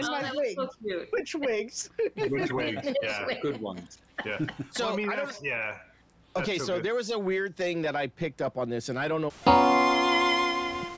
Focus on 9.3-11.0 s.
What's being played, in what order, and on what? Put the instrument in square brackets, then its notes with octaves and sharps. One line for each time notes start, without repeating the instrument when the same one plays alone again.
[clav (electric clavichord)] B3 C#4 [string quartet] F4 C6 [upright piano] A#5